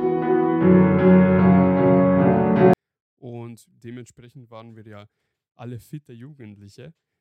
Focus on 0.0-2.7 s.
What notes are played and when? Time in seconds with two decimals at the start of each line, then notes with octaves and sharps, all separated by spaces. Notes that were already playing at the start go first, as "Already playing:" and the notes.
Already playing: E3 B3 F#4
0.21 E3 B3 F#4
0.60 F#2 D3 F#3
0.99 F#2 D3 F#3
1.38 F#2 C#3 F#3 C#4
1.77 F#2 C#3 F#3 C#4
2.17 C#3 F#3 A3 D4 F#4
2.56 C#3 F#3 A3 D4 F#4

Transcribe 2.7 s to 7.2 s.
Und dementsprechend waren wir ja alle fitte Jugendliche.